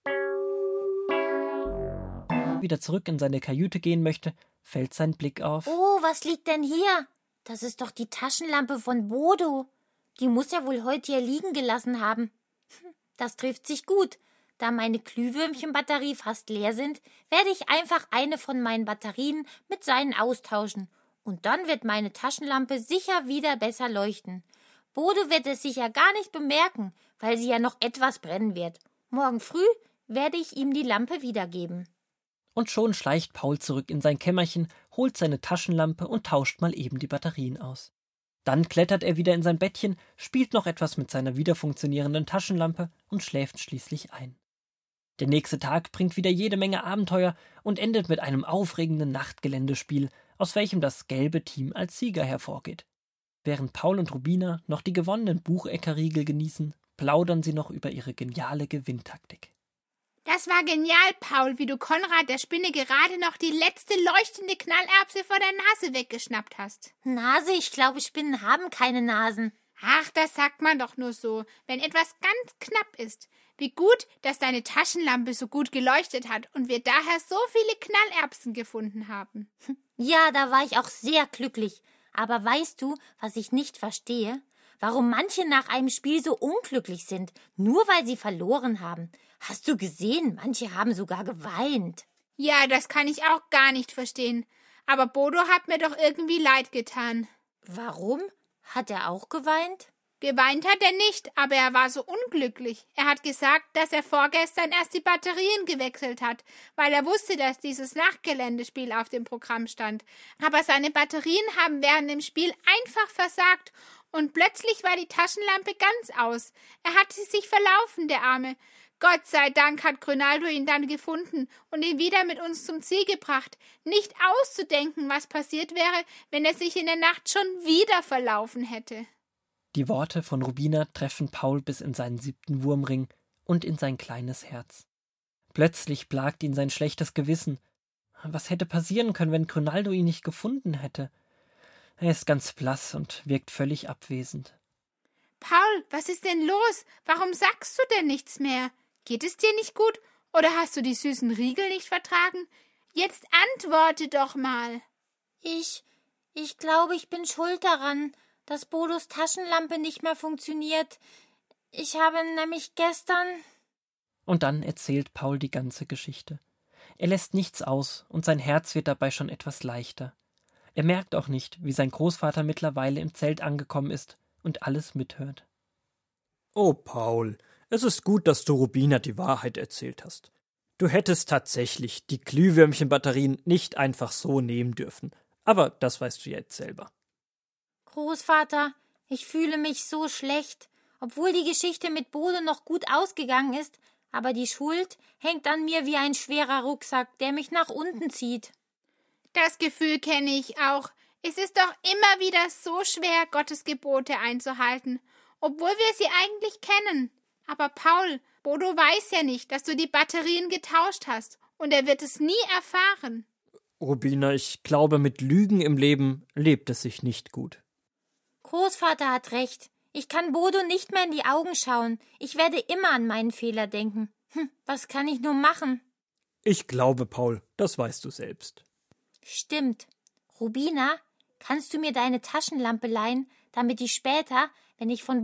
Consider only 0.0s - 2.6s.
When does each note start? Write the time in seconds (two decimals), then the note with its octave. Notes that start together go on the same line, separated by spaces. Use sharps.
0.06 C#4 G4
1.09 C#4 E4 C#5
1.65 F#1
2.30 D#2 E3 B3 A5
2.43 C4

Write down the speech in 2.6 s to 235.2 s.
wieder zurück in seine Kajüte gehen möchte, fällt sein Blick auf. Oh, was liegt denn hier? Das ist doch die Taschenlampe von Bodo. Die muss er wohl heute hier liegen gelassen haben. Hm, das trifft sich gut. Da meine Glühwürmchenbatterie fast leer sind, werde ich einfach eine von meinen Batterien mit seinen austauschen. Und dann wird meine Taschenlampe sicher wieder besser leuchten. Bodo wird es sicher gar nicht bemerken, weil sie ja noch etwas brennen wird. Morgen früh werde ich ihm die Lampe wiedergeben. Und schon schleicht Paul zurück in sein Kämmerchen, holt seine Taschenlampe und tauscht mal eben die Batterien aus. Dann klettert er wieder in sein Bettchen, spielt noch etwas mit seiner wieder funktionierenden Taschenlampe und schläft schließlich ein. Der nächste Tag bringt wieder jede Menge Abenteuer und endet mit einem aufregenden Nachtgeländespiel, aus welchem das gelbe Team als Sieger hervorgeht. Während Paul und Rubina noch die gewonnenen Bucheckerriegel genießen, plaudern sie noch über ihre geniale Gewinntaktik. Das war genial, Paul, wie du Konrad der Spinne gerade noch die letzte leuchtende Knallerbse vor der Nase weggeschnappt hast. Nase? Ich glaube, Spinnen haben keine Nasen. Ach, das sagt man doch nur so, wenn etwas ganz knapp ist. Wie gut, dass deine Taschenlampe so gut geleuchtet hat und wir daher so viele Knallerbsen gefunden haben. Ja, da war ich auch sehr glücklich. Aber weißt du, was ich nicht verstehe? Warum manche nach einem Spiel so unglücklich sind, nur weil sie verloren haben. Hast du gesehen, manche haben sogar geweint. Ja, das kann ich auch gar nicht verstehen. Aber Bodo hat mir doch irgendwie leid getan. Warum? Hat er auch geweint? Geweint hat er nicht, aber er war so unglücklich. Er hat gesagt, dass er vorgestern erst die Batterien gewechselt hat, weil er wusste, dass dieses Nachtgeländespiel auf dem Programm stand. Aber seine Batterien haben während dem Spiel einfach versagt und plötzlich war die Taschenlampe ganz aus. Er hatte sich verlaufen, der Arme. Gott sei Dank hat Grünaldo ihn dann gefunden und ihn wieder mit uns zum Ziel gebracht. Nicht auszudenken, was passiert wäre, wenn er sich in der Nacht schon wieder verlaufen hätte. Die Worte von Rubina treffen Paul bis in seinen siebten Wurmring und in sein kleines Herz. Plötzlich plagt ihn sein schlechtes Gewissen. Was hätte passieren können, wenn Cronaldo ihn nicht gefunden hätte? Er ist ganz blass und wirkt völlig abwesend. Paul, was ist denn los? Warum sagst du denn nichts mehr? Geht es dir nicht gut? Oder hast du die süßen Riegel nicht vertragen? Jetzt antworte doch mal. Ich. Ich glaube, ich bin schuld daran dass Bodos Taschenlampe nicht mehr funktioniert. Ich habe nämlich gestern. Und dann erzählt Paul die ganze Geschichte. Er lässt nichts aus, und sein Herz wird dabei schon etwas leichter. Er merkt auch nicht, wie sein Großvater mittlerweile im Zelt angekommen ist und alles mithört. Oh, Paul, es ist gut, dass du Rubina die Wahrheit erzählt hast. Du hättest tatsächlich die Glühwürmchenbatterien nicht einfach so nehmen dürfen. Aber das weißt du jetzt selber. Großvater, ich fühle mich so schlecht, obwohl die Geschichte mit Bodo noch gut ausgegangen ist, aber die Schuld hängt an mir wie ein schwerer Rucksack, der mich nach unten zieht. Das Gefühl kenne ich auch. Es ist doch immer wieder so schwer, Gottes Gebote einzuhalten, obwohl wir sie eigentlich kennen. Aber Paul, Bodo weiß ja nicht, dass du die Batterien getauscht hast, und er wird es nie erfahren. Rubina, ich glaube, mit Lügen im Leben lebt es sich nicht gut. Großvater hat recht. Ich kann Bodo nicht mehr in die Augen schauen. Ich werde immer an meinen Fehler denken. Hm, was kann ich nur machen? Ich glaube, Paul, das weißt du selbst. Stimmt. Rubina, kannst du mir deine Taschenlampe leihen, damit ich später, wenn ich von